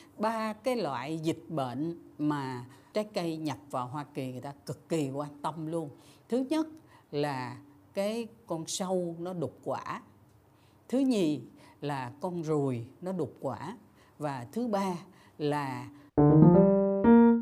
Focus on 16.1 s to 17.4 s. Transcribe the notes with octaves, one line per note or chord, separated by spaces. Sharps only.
D3
D#3
F3
G3
A#3